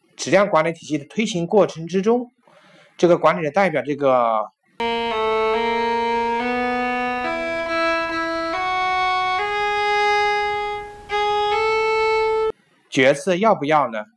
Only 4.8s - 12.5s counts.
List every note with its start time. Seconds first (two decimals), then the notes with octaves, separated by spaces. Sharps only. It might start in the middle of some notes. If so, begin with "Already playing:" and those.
Already playing: A#3
5.11 A3
5.53 A#3
6.39 B3
7.24 E4
7.68 E4
8.11 E4
8.53 F#4
9.38 G#4
11.10 G#4
11.51 A4